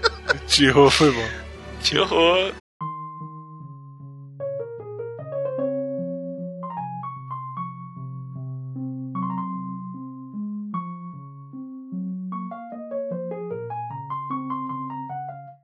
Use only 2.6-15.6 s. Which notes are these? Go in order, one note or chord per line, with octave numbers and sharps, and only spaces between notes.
D#3 C6
D#3
C#3
C#3
A#2 C#5
A#4
A#2 G#4
A#4
C#3 D#5
C#5
C5
C4 C#5
F3
F3
C6
A#5
C3 G#5
C#6
C3
C6
F3 C#6
C3
C3
C4
F#3 C#6
C6
A#5
C6
C3
C4
G#3
F3 C#6
C#3
C4
F#3
A#3 C#6
F5
A#3 D#5
C#5
F3 C5
G#4
A#2 A#4
G#5
C#3 A#5
C6
C4 C#6
C6
C#3 C6
A#5
C#3 F#5
F5